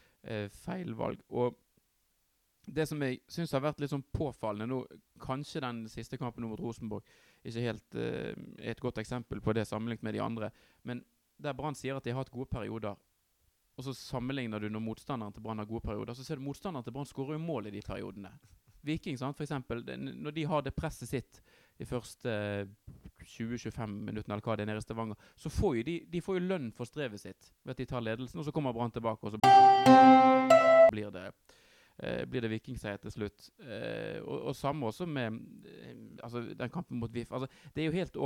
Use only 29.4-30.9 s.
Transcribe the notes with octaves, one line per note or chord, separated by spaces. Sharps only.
G4
C4
E5